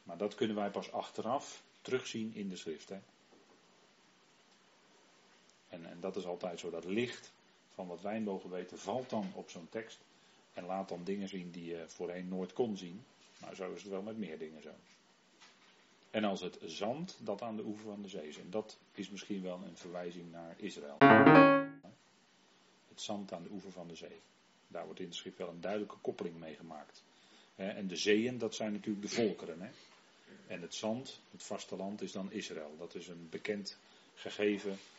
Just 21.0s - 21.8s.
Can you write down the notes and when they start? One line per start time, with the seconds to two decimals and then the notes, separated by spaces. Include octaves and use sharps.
21.01 C#3
21.10 A2
21.18 C#3
21.26 D#3
21.35 C#4